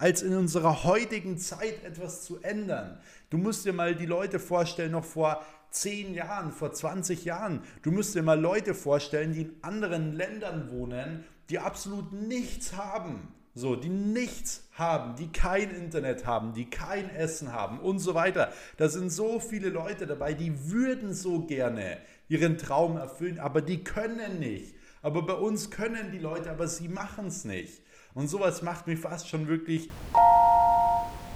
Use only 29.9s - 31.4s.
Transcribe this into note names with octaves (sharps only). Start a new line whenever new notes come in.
F5 A5 A#5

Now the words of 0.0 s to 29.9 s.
als in unserer heutigen Zeit etwas zu ändern. Du musst dir mal die Leute vorstellen, noch vor 10 Jahren, vor 20 Jahren. Du musst dir mal Leute vorstellen, die in anderen Ländern wohnen, die absolut nichts haben. So, die nichts haben, die kein Internet haben, die kein Essen haben und so weiter. Da sind so viele Leute dabei, die würden so gerne ihren Traum erfüllen, aber die können nicht. Aber bei uns können die Leute, aber sie machen es nicht. Und sowas macht mich fast schon wirklich